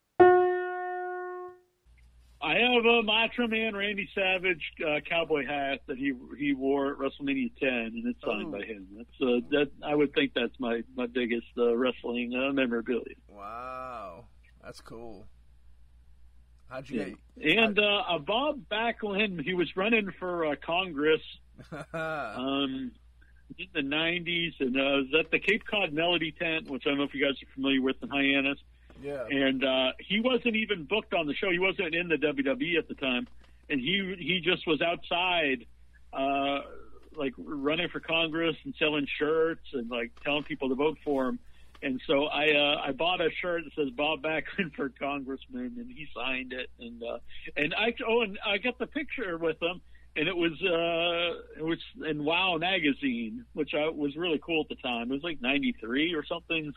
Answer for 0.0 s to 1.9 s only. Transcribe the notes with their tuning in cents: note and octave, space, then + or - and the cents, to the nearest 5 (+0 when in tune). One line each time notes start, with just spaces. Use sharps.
F#4 -40